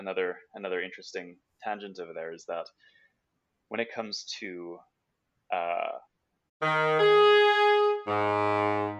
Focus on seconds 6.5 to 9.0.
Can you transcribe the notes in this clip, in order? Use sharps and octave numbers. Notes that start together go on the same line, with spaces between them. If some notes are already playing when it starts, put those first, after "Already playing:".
D#3
G#4
G#2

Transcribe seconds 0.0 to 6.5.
another another interesting tangent over there is that when it comes to uh,